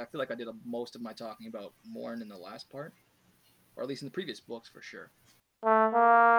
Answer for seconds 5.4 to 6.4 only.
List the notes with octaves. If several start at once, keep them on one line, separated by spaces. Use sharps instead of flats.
A3
A#3